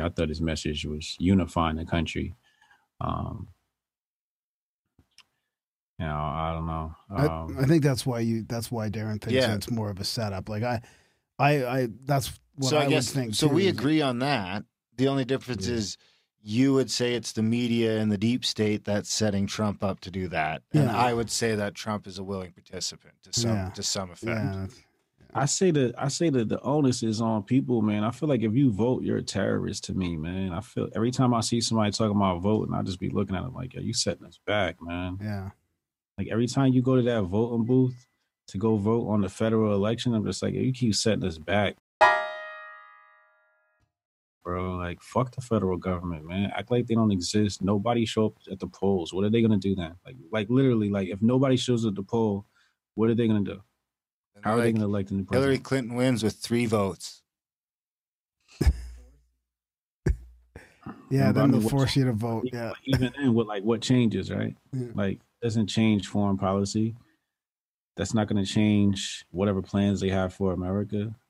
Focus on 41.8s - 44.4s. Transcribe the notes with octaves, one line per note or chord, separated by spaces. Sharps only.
D#5 F5 G#5 A#5 B5 D6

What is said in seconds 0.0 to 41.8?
I thought his message was unifying the country. Um, you know, I don't know. Um, I, I think that's why you. That's why Darren thinks Yeah. it's more of a setup. Like I, I, I. That's what so I, I, guess would think. so. too, We agree on that. The only difference Yeah. is you would say it's the media and the deep state that's setting Trump up to do that, and Yeah. I would say that Trump is a willing participant to some Yeah. to some effect. Yeah, I say that I say that the onus is on people, man. I feel like if you vote, you're a terrorist to me, man. I feel every time I see somebody talking about voting, I just be looking at them like, "Yo, you setting us back, man." yeah. Like every time you go to that voting booth to go vote on the federal election, I'm just like, you keep setting us back,